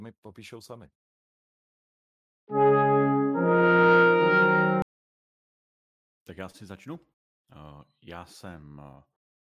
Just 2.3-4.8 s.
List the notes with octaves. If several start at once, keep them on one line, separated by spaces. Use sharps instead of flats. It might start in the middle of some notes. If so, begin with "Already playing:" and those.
C#3 G#3 C#4 G#4
F3 C4 D#4 A#4
D#3 F#3 C4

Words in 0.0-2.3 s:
popíšou sami.